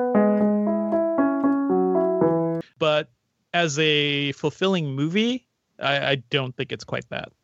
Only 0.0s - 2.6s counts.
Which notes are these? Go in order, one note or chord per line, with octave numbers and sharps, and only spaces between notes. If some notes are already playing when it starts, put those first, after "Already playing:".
Already playing: B3
G#3
G#3
E4
E4
C#4
C#4
F#3
E4
E3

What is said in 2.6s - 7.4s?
But as a fulfilling movie, I, I don't think it's quite that.